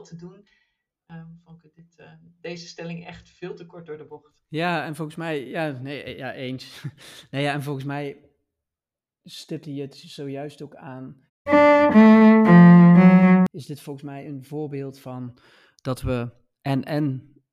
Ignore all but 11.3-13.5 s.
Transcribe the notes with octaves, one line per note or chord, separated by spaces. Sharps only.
D4
A3
F3
F#3